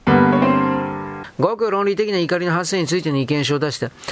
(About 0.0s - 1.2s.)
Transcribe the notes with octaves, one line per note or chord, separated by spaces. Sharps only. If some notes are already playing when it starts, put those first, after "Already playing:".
G2 D3 G3 A#3 B3 B4
C#5
C4 C5